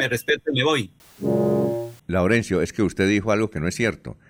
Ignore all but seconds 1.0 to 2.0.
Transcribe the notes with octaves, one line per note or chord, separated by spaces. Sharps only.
F#2 A#2 C#3 G#3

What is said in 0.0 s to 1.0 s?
me respeto y me voy.